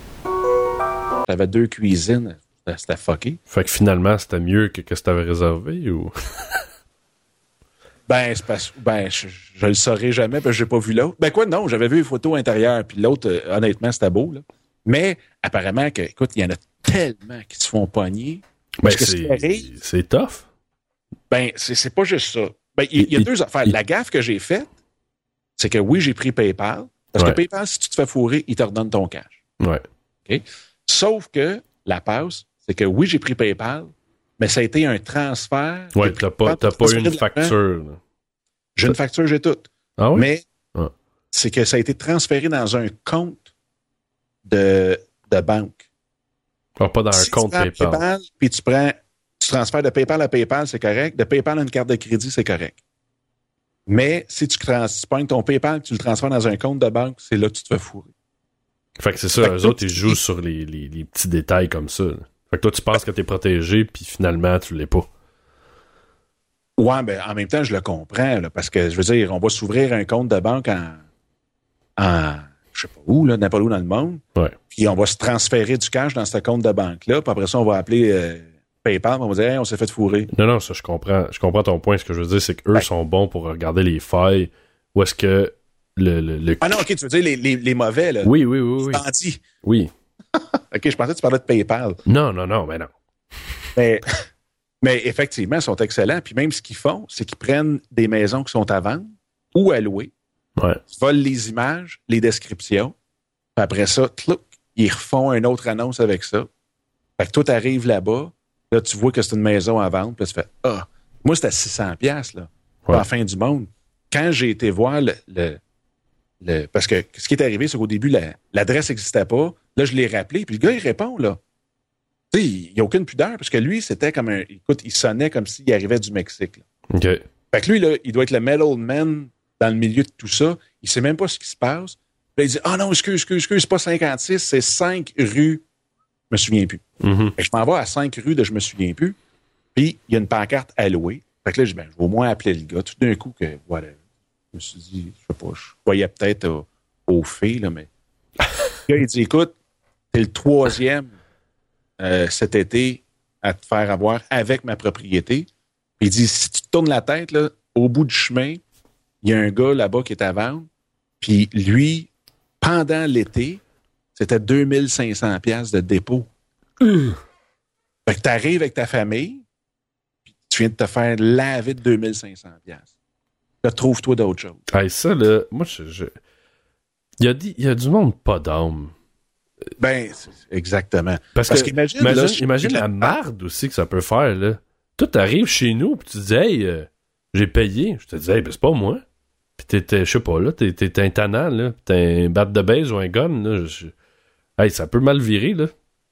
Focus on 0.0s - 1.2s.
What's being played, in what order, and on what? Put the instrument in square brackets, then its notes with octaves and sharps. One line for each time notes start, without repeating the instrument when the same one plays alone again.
[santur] F#4 A#4 F#5
[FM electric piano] B4
[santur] A#4
[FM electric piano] E5 G5 D6
[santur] G3 B3 C4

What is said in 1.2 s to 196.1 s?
T'avais deux cuisines. C'était- fucké. Fait que finalement, c'était mieux que ce que t'avais réservé ou? Ben, c'est parce ben, je, je le saurais jamais parce que j'ai pas vu l'autre. Ben quoi, non, j'avais vu les photos intérieures, puis l'autre, euh, honnêtement, c'était beau, là. Mais apparemment que, écoute, il y en a tellement qui se font pogner. Ben, c'est tough. Ben, c'est pas juste ça. Ben, il il y a Il- deux affaires. il- La gaffe que j'ai faite, c'est que oui, j'ai pris PayPal. Parce Ouais. que PayPal, si tu te fais fourrer, il te redonne ton cash. Ouais. Sauf que la passe, c'est que oui, j'ai pris PayPal, mais ça a été un transfert. J'ai pris t'as pas, pour pas une facture. J'ai une facture, j'ai tout. Ah oui? Mais Ah. c'est que ça a été transféré dans un compte de, de banque. Ah, pas dans un compte PayPal. puis tu prends, tu transfères de PayPal à PayPal, c'est correct. De PayPal à une carte de crédit, c'est correct. Mais si tu, trans, tu prends ton PayPal, tu le transfères dans un compte de banque, c'est là que tu te fais fourrer. Fait que c'est ça, Fait eux autres, ils jouent sur les, les, les petits détails comme ça. là. Fait que toi, tu penses que t'es protégé, puis finalement, tu l'es pas. Ouais, ben, en même temps, je le comprends, là, parce que, je veux dire, on va s'ouvrir un compte de banque en, en je sais pas où, là, n'importe où dans le monde, Ouais. puis on va se transférer du cash dans ce compte de banque-là, puis après ça, on va appeler euh, PayPal, on va dire, Hey, on s'est fait fourrer. Non, non, ça, je comprends. Je comprends ton point. Ce que je veux dire, c'est qu'eux Ben. sont bons pour regarder les failles. Où est-ce que le, le, le- Ah non, OK, tu veux dire les, les, les mauvais, là. Oui, oui, oui, oui. Bandits. Oui. OK, je pensais que tu parlais de PayPal. Non, non, non, mais non. Mais, mais effectivement, ils sont excellents. Puis même ce qu'ils font, c'est qu'ils prennent des maisons qui sont à vendre ou à louer, Ouais. ils volent les images, les descriptions, puis après ça, tlouc, ils refont une autre annonce avec ça. Fait que toi, t'arrives là-bas, là, tu vois que c'est une maison à vendre, puis là, tu fais Ah, moi, c'était à 600 pièces là, Ouais. à la fin du monde. Quand j'ai été voir le, le, le- parce que ce qui est arrivé, c'est qu'au début, la- l'adresse n'existait pas. Là, je l'ai rappelé, puis le gars, il répond, là. Tu sais, il n'y a aucune pudeur, parce que lui, c'était comme un. Écoute, il sonnait comme s'il arrivait du Mexique. là. OK. Fait que lui, là, il doit être le metal man dans le milieu de tout ça. Il sait même pas ce qui se passe. Puis là, il dit Ah non, excuse, excuse, excuse, c'est pas 56, c'est 5 rues. Je me souviens plus. Que je m'en vais à 5 rues de je me souviens plus. Puis il y a une pancarte à louer. Fait que là, je ben, je vais au moins appeler le gars. Tout d'un coup, que voilà. Je me suis dit, je sais pas, je voyais peut-être au, au fait, là, mais. le gars, il dit, écoute, t'es le troisième euh, cet été à te faire avoir avec ma propriété. Puis il dit, si tu te tournes la tête, là, au bout du chemin, il y a un gars là-bas qui est à vendre. Puis lui, pendant l'été, c'était 2500 pièces de dépôt. Fait que t'arrives avec ta famille, puis tu viens de te faire laver de 2500 pièces. Là, trouve-toi d'autres choses. Hey, ça, là, moi, je. je- Il, y a dit, il y a du monde pas d'âme. Ben, exactement. Parce, Parce que, qu'imagine, imagine, là, la marde aussi que ça peut faire, là. Toi, t'arrives chez nous, puis tu dis, hey, euh, j'ai payé. Je te dis, hey, ben, c'est pas moi. Puis t'es, je sais pas, là, t'es, t'es un tannant, là. T'es un batte de base ou un gun, là. je- Hey, ça peut mal virer, là.